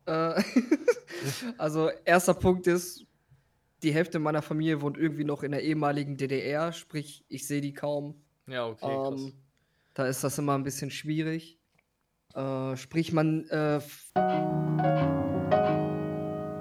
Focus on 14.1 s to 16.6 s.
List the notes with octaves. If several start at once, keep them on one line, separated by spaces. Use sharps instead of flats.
F#3 D#5 F#5
D#3
D#2
D#2
F#5
D#3 C#5 F5
F#2
G#1
F#3
G#3 D#5 F#5
D#3